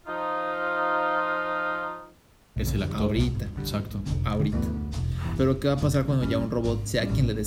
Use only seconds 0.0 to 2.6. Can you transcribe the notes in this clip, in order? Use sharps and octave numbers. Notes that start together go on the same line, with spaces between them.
F3 D#4 F4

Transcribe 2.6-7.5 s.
Es el actor. Ahorita, Exacto. ahorita. Pero ¿qué va a pasar cuando ya un robot sea quien le dé